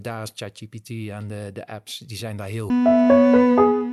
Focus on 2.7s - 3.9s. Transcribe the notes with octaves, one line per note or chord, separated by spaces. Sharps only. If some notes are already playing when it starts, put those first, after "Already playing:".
Already playing: B3
E5
C#5
B4
G#4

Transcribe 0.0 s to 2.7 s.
daar is ChatGPT en de, de apps, die zijn daar heel